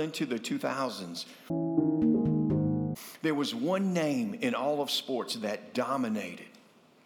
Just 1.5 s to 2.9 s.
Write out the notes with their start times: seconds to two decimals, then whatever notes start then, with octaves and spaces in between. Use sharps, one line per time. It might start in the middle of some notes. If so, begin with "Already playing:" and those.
Already playing: E3 C#4
1.77 D#3
2.02 A#3
2.14 G#3
2.25 D#3
2.50 G#2 D#3